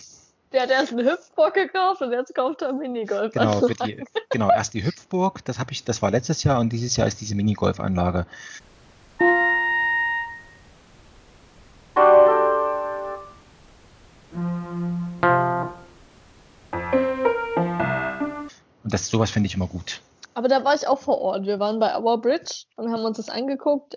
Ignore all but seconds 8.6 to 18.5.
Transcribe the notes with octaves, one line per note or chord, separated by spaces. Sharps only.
F4 A#5
G3 D4 F#4 C6
G4 A4
F3
C3 F3
F2
C4
A#4
F3
C2
D4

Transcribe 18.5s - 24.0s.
Und das sowas finde ich immer gut. Aber da war ich auch vor Ort. Wir waren bei Our Bridge und haben uns das angeguckt.